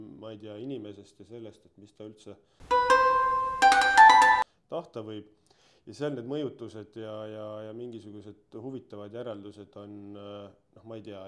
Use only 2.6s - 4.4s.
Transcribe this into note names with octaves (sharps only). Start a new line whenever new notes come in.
B4
C5
G5
F#5
G5
A5
B5
A5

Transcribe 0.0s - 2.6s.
ma ei tea, inimesest ja sellest, et mis ta üldse